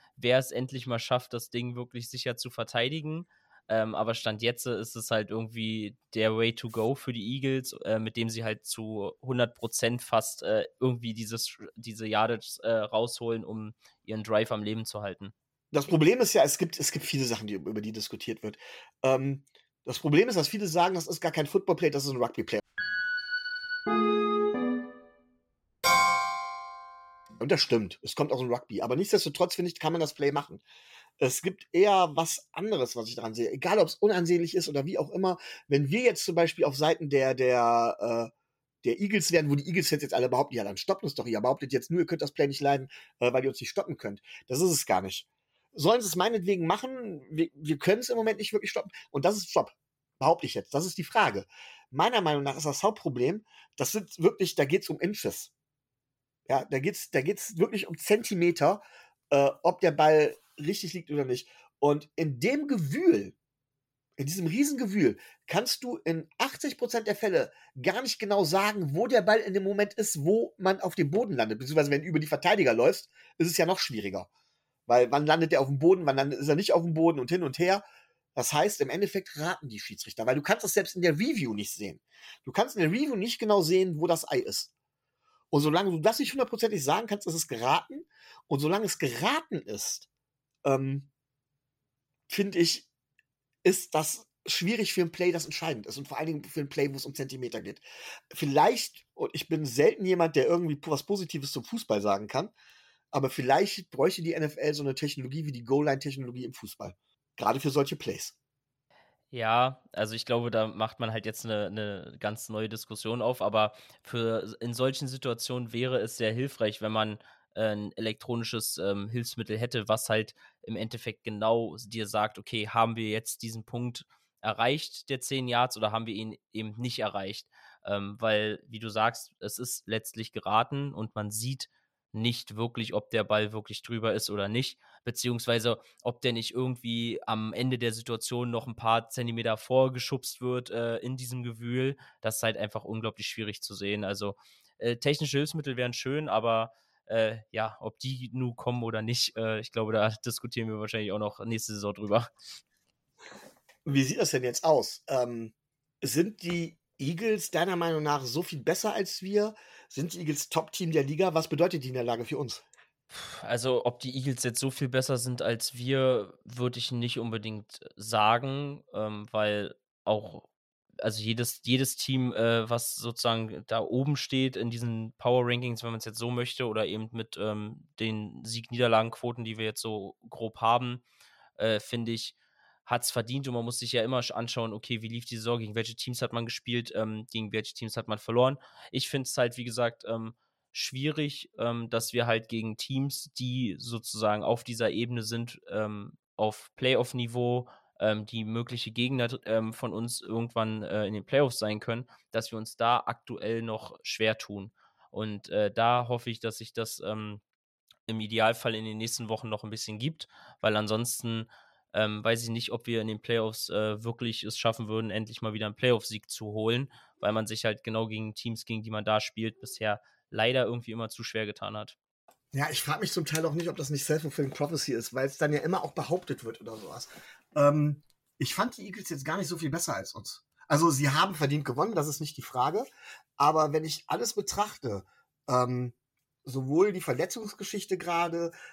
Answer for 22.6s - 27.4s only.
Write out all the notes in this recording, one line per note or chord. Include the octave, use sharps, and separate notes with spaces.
F#6 G#6
A3 F4 G#4 D#6
B3 D5
C5 F5 G5 C#6 D6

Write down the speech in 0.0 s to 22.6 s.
wer es endlich mal schafft, das Ding wirklich sicher zu verteidigen. Ähm, aber Stand jetzt ist es halt irgendwie der Way to go für die Eagles, äh, mit dem sie halt zu 100 Prozent fast äh, irgendwie dieses, diese Yardage äh, rausholen, um ihren Drive am Leben zu halten. Das Problem ist ja, es gibt, es gibt viele Sachen, die, über die diskutiert wird. Ähm, das Problem ist, dass viele sagen, das ist gar kein Football-Play, das ist ein Rugby-Play.